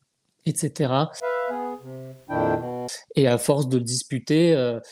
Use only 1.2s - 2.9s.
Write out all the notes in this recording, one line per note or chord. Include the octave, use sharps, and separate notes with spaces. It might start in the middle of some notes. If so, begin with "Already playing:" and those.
B4 E5 F5
B3 G#4
C3
F2 A#2 D#3 D4 E4 G5
B2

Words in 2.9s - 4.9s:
Et à force de le disputer,